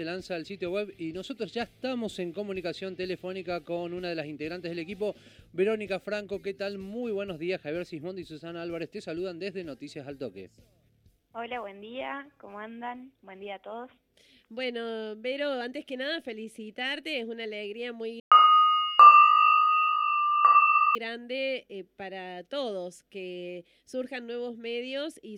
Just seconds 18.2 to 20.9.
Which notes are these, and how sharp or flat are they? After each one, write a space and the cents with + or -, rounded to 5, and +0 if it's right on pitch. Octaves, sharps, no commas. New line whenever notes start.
D#6 -5
D6 +20
D6 -5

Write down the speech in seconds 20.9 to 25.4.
grande eh, para todos que surjan nuevos medios y